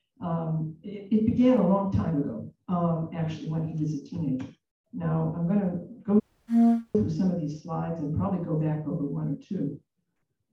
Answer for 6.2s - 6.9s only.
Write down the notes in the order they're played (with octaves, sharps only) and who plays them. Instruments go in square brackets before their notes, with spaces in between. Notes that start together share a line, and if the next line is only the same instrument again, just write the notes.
[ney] A#3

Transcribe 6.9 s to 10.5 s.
through some of these slides and probably go back over one or two.